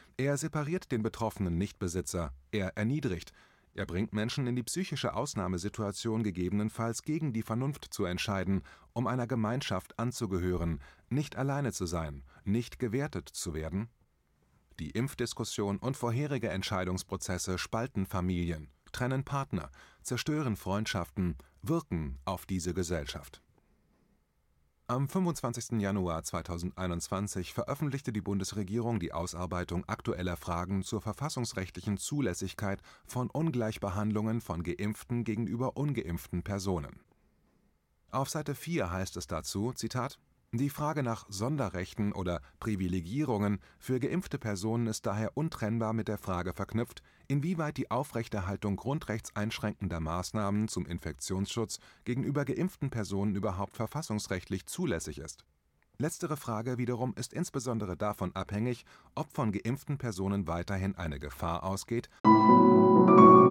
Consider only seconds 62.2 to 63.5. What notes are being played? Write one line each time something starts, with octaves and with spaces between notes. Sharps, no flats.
A2 B5
F#3 B3
A2
F#3 B3
D6
A2 C#6